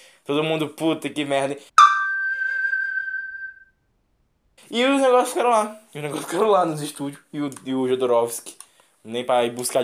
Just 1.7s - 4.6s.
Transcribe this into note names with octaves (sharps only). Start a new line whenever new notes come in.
D6 G6